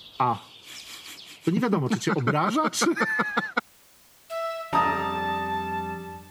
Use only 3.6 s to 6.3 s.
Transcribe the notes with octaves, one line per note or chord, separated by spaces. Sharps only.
E5
F2 G3 D4 A5 A#5 D#6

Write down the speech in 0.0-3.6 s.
a to nie wiadomo, czy cię obraża, czy,